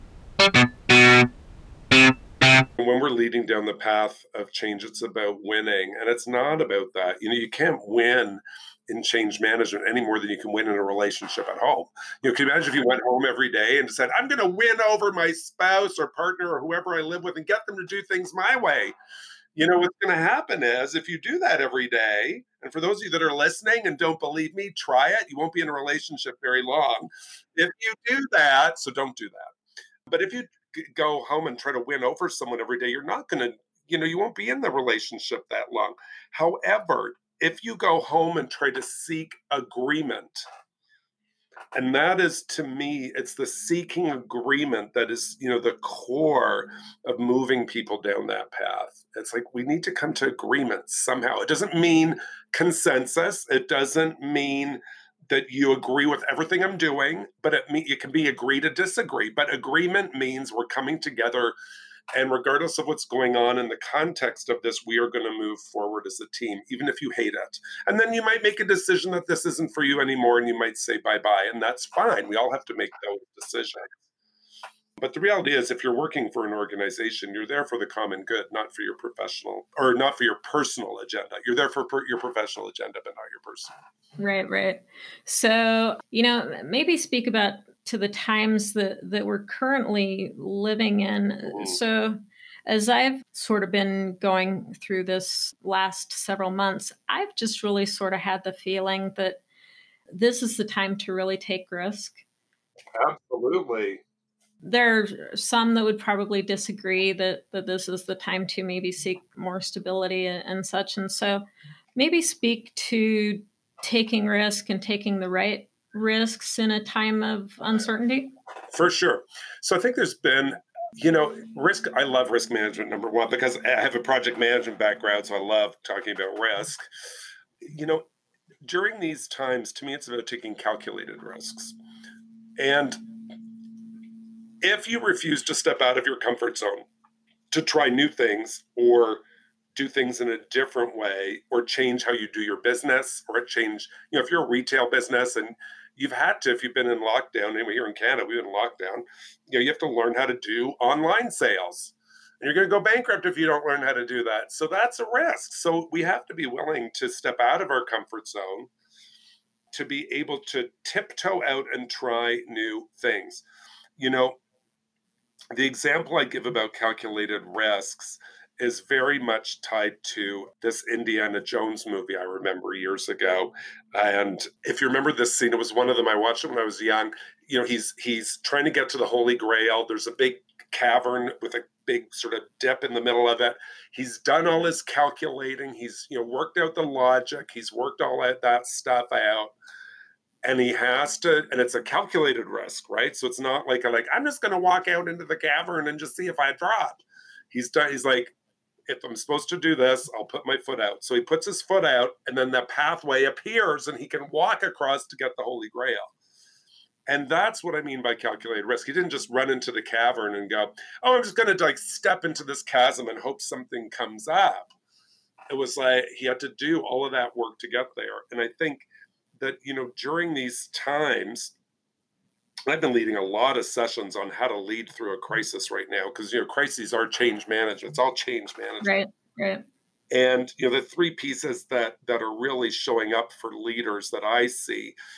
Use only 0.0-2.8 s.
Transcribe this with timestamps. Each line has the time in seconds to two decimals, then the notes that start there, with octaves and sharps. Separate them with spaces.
0.40 G3
0.56 B2
0.90 B2
1.92 C3
2.42 C3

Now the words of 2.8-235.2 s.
know, when we're leading down the path of change, it's about winning. And it's not about that. You know, you can't win in change management any more than you can win in a relationship at home. You know, can you imagine if you went home every day and said, I'm going to win over my spouse or partner or whoever I live with and get them to do things my way? You know, what's going to happen is if you do that every day, and for those of you that are listening and don't believe me, try it. You won't be in a relationship very long. If you do that, so don't do that but if you go home and try to win over someone every day, you're not going to, you know, you won't be in the relationship that long. However, if you go home and try to seek agreement, and that is to me it's the seeking agreement that is you know the core of moving people down that path. It's like we need to come to agreement somehow. It doesn't mean consensus. It doesn't mean that you agree with everything I'm doing, but it, it can be agree to disagree. But agreement means we're coming together And regardless of what's going on in the context of this, we are going to move forward as a team, even if you hate it. And then you might make a decision that this isn't for you anymore and you might say bye bye. And that's fine. We all have to make those decisions. But the reality is, if you're working for an organization, you're there for the common good, not for your professional or not for your personal agenda. You're there for per- your professional agenda, but not your personal. Right, right. So, you know, maybe speak about to the times that, that we're currently living in. Mm-hmm. So, as I've sort of been going through this last several months, I've just really sort of had the feeling that this is the time to really take risk. Absolutely there are some that would probably disagree that that this is the time to maybe seek more stability and, and such and so maybe speak to taking risk and taking the right risks in a time of uncertainty? For sure. So i think there's been you know risk i love risk management number one because i have a project management background so i love talking about risk. You know during these times to me it's about taking calculated risks. And if you refuse to step out of your comfort zone to try new things or do things in a different way or change how you do your business or change, you know, if you're a retail business and you've had to, if you've been in lockdown, anyway, here in Canada, we've been in lockdown, you know, you have to learn how to do online sales. And you're going to go bankrupt if you don't learn how to do that. So that's a risk. So we have to be willing to step out of our comfort zone to be able to tiptoe out and try new things. You know, the example I give about calculated risks is very much tied to this Indiana Jones movie I remember years ago. And if you remember this scene, it was one of them I watched it when I was young. You know, he's he's trying to get to the Holy Grail. There's a big cavern with a big sort of dip in the middle of it. He's done all his calculating. He's you know worked out the logic. He's worked all that, that stuff out and he has to and it's a calculated risk right so it's not like a, like i'm just going to walk out into the cavern and just see if i drop he's done he's like if i'm supposed to do this i'll put my foot out. So he puts his foot out and then the pathway appears and he can walk across to get the holy grail. And that's what i mean by calculated risk. He didn't just run into the cavern and go oh i'm just going to like step into this chasm and hope something comes up. It was like he had to do all of that work to get there. And i think that you know during these times I've been leading a lot of sessions on how to lead through a crisis right now because you know crises are change management. It's all change management. Right. Right. And you know the three pieces that that are really showing up for leaders that I see